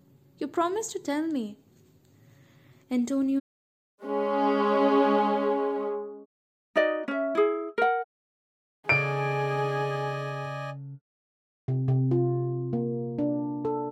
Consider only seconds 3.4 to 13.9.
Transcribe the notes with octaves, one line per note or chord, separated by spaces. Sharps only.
G#3 C#4
D#4 F#4 D5 D#5
C#4 E5
E4 G#4
A#4 F#5
C#3 G#4 A4 D5 D#5 G#5 D7
C3
C3
F4
A#3
D4
A4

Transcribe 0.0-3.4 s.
You promised to tell me. Antonio,